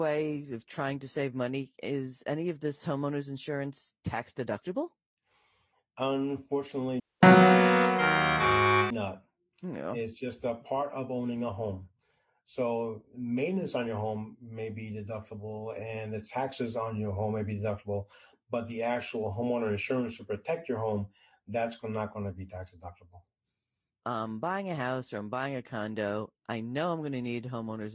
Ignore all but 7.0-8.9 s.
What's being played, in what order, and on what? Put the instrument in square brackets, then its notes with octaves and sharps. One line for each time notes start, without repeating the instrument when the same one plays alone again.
[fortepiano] F#3 [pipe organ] A#3 B3
[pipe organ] D#2 A#4 C6
G#2 F#4 D6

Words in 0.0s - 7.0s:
way of trying to save money is any of this homeowners insurance tax deductible? Unfortunately,